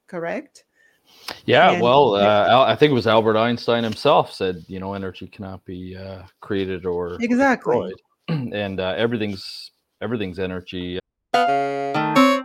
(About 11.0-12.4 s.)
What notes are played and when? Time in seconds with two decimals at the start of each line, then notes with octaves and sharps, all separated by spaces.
11.34 B3 F5
11.48 C#3
11.94 D#3 A3
12.16 C4 C#5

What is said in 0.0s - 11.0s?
Correct? Yeah, and, well, uh, I think it was Albert Einstein himself said, you know, energy cannot be uh, created or exactly, destroyed. and uh, everything's everything's energy.